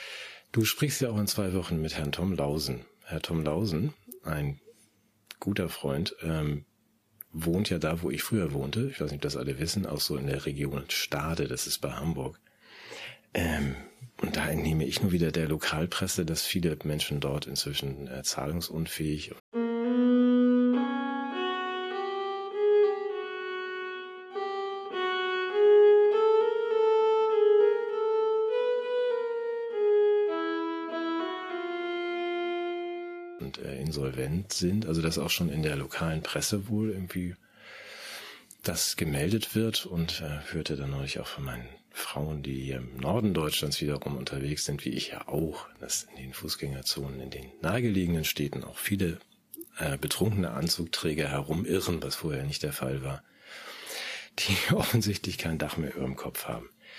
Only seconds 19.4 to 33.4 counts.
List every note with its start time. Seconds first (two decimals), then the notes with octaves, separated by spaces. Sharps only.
19.54 A#3
19.84 B3
20.74 C#4
21.34 F#4
21.93 G4
22.53 G#4
22.83 G4
23.12 F#4
24.32 G4
24.92 F#4
25.52 G#4
26.12 A4
26.41 A#4
26.71 A4
27.32 G#4
27.60 A#4
27.91 A4
28.50 B4
28.81 B4
29.11 A#4
29.71 G#4
30.30 E4
30.90 E4
31.20 F#4
31.50 F4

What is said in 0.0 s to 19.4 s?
Du sprichst ja auch in zwei Wochen mit Herrn Tom Lausen. Herr Tom Lausen, ein guter Freund, ähm, wohnt ja da, wo ich früher wohnte. Ich weiß nicht, ob das alle wissen, auch so in der Region Stade, das ist bei Hamburg. Ähm, und da entnehme ich nur wieder der Lokalpresse, dass viele Menschen dort inzwischen äh, zahlungsunfähig